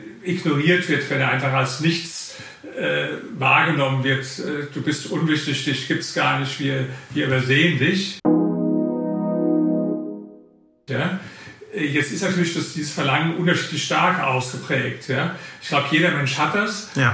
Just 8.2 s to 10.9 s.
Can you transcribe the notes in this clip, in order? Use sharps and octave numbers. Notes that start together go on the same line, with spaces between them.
F3 G#3 B3 D#4